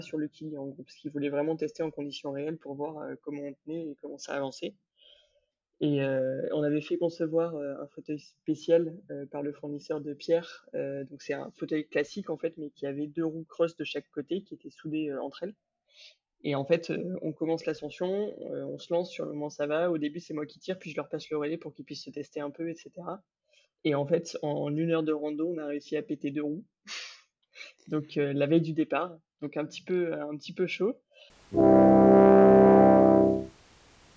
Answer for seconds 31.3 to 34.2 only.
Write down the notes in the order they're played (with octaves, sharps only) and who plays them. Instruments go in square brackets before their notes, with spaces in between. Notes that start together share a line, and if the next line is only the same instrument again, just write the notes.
[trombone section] C2 G2 G3 E4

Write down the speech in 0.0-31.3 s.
sur le quilles en groupe, parce qu'ils voulaient vraiment tester en conditions réelles pour voir comment on tenait et comment ça avançait. Et euh, on avait fait concevoir euh, un fauteuil spécial euh, par le fournisseur de Pierre. donc c'est un fauteuil classique en fait, mais qui avait deux roues cross de chaque côté qui étaient soudées entre elles. Et en fait, on commence l'ascension, on se lance sur le Mont va. Au début, c'est moi qui tire, puis je leur passe le relais pour qu'ils puissent se tester un peu, etc. Et en fait, en une heure de rando, on a réussi à péter deux roues. donc la veille du départ, donc un petit peu, un petit peu chaud.